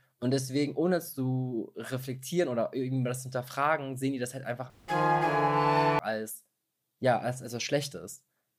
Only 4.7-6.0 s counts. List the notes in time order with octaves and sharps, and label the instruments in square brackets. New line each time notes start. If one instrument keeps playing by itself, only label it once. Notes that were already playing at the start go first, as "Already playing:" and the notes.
[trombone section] D#3 F3 [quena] G#5
[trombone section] D3 E3 [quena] G#5
[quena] A5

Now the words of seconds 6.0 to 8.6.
als, ja, als, als was Schlechtes.